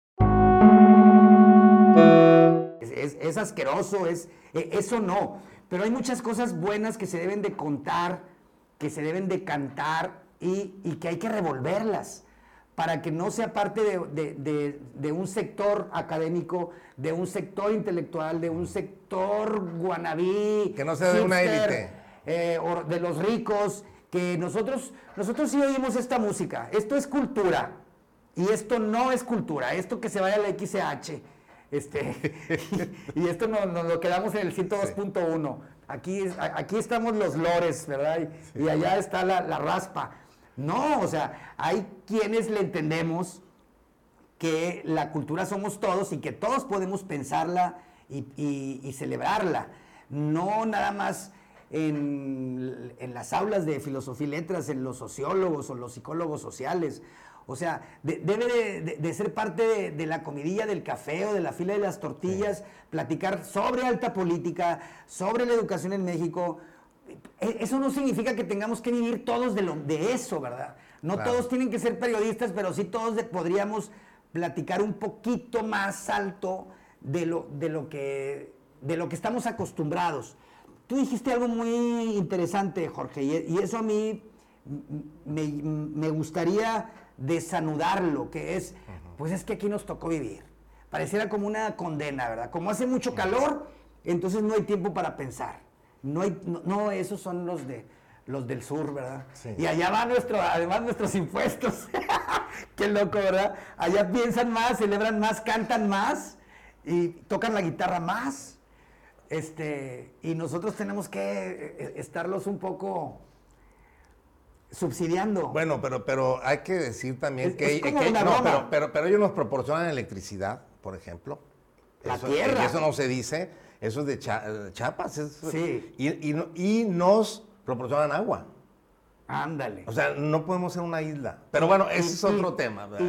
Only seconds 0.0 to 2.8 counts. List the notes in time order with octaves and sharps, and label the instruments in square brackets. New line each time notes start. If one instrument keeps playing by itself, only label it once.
[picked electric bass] G#1 G#2 [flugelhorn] F#4
[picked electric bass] G#3 A3
[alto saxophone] E3